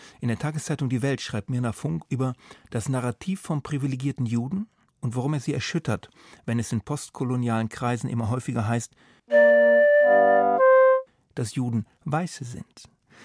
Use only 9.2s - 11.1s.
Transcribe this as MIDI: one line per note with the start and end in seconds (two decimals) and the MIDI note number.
9.31 9.80 58
9.31 10.39 74
10.04 10.57 43
10.04 10.57 59
10.04 10.57 77
10.58 10.97 72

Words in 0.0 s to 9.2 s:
in der Tageszeitung Die Welt schreibt Mirna Funk über das Narrativ vom privilegierten Juden und warum er sie erschüttert, wenn es in postkolonialen Kreisen immer häufiger heißt,